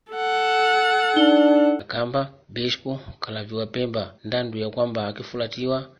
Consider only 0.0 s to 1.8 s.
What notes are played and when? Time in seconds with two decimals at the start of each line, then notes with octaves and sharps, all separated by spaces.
0.12 A4 F#5
1.16 D4 D#4 G7